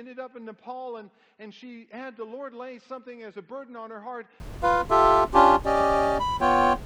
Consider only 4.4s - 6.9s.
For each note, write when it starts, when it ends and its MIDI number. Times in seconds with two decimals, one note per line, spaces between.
4.63 4.81 65
4.63 4.81 71
4.63 4.81 77
4.90 5.24 65
4.90 5.24 67
4.90 5.24 69
4.90 5.24 76
5.34 5.56 61
5.34 5.56 62
5.34 5.56 65
5.34 5.56 67
5.65 6.18 61
5.65 6.18 67
5.65 6.18 74
5.65 6.18 75
6.20 6.37 83
6.41 6.73 59
6.41 6.73 65
6.41 6.73 73
6.41 6.73 79